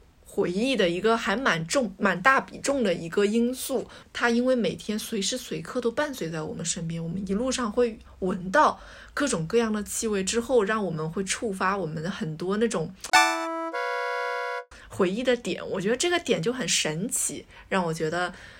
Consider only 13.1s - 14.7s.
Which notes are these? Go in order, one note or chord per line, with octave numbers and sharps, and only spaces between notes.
E4 F#5 A5 D6
B4 C#5 F5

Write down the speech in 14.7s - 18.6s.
回忆的点。我觉得这个点就很神奇，让我觉得，